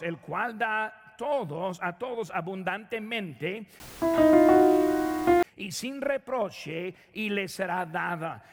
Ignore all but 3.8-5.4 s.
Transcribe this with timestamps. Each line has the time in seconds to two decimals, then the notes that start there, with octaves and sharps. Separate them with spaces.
4.02 E4
4.18 D#4
4.33 F4
4.49 F#4
5.27 F4